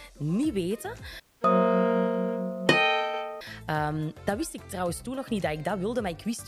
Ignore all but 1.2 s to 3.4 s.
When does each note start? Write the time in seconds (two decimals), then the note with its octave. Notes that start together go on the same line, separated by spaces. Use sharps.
1.44 F#3 A#3 C5 E5 D#6
2.69 A4 D#5 G5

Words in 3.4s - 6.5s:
Um, dat wist ik trouwens toen nog niet dat ik dat wilde, maar ik wist